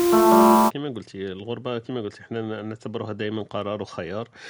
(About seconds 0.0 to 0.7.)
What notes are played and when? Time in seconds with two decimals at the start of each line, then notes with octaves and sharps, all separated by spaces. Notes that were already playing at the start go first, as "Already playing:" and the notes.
Already playing: F4
0.12 A3
0.31 G3